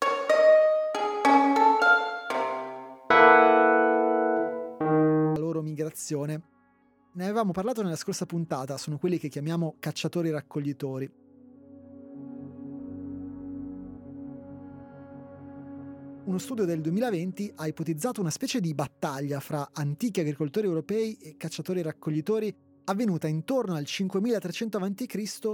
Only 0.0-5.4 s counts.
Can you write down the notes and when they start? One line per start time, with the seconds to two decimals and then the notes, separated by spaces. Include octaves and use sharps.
0.02 C#5
0.29 D#5
0.95 G#4
1.25 C#4
1.56 A4
1.82 F5
2.30 C3
3.10 A#3 E4 A4 B4 E5 F#5
4.81 D#3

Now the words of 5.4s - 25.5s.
loro migrazione. Ne avevamo parlato nella scorsa puntata, sono quelli che chiamiamo cacciatori-raccoglitori. Uno studio del 2020 ha ipotizzato una specie di battaglia fra antichi agricoltori europei e cacciatori-raccoglitori avvenuta intorno al 5300 a.C.